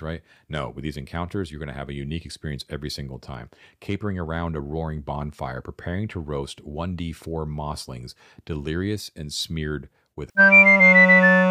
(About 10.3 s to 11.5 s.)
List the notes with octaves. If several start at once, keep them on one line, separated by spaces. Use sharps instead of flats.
G3 G6
D7
C7
F#3 C7
B6
B6
A6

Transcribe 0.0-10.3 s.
Right? No, with these encounters, you're going to have a unique experience every single time. Capering around a roaring bonfire, preparing to roast 1d4 mosslings, delirious and smeared with